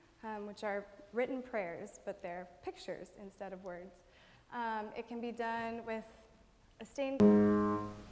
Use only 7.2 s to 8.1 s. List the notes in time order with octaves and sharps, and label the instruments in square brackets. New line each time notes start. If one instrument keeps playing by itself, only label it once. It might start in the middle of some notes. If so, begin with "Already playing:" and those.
Already playing: [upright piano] G#2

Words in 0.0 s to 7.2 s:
um, which are written prayers, but they're pictures instead of words. Um, it can be done with a stained